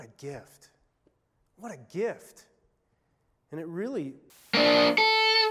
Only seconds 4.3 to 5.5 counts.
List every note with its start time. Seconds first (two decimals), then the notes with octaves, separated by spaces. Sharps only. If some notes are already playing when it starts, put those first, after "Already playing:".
4.54 A#3 D4
4.98 A4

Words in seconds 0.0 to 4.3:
a gift! What a gift! And it really